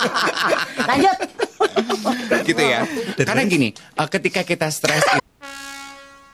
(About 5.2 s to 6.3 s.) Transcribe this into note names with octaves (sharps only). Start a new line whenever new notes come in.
C#4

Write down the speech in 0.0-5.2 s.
Lanjut. gitu ya. Karena gini, eh, ketika kita stres